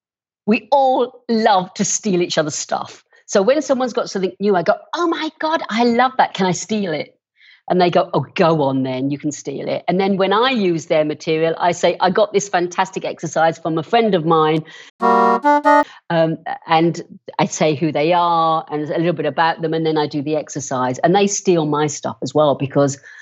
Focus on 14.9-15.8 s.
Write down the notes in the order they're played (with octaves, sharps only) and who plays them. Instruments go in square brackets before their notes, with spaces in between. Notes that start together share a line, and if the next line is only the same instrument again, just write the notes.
[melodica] G3 A#3 F#4
D4
D4 D#5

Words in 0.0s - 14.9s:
we all love to steal each other's stuff. So when someone's got something new, I go, oh my God, I love that. Can I steal it? And they go, oh, go on then, you can steal it. And then when I use their material, I say, I got this fantastic exercise from a friend of mine.